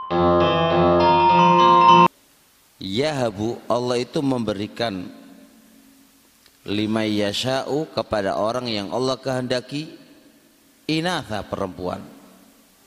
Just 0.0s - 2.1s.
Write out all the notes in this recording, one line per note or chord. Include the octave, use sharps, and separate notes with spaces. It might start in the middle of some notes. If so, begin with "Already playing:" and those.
Already playing: C6
F2
E3
F2
F4 A#5
A#5
F3
C6
A#3 C6
A#5
F3 C6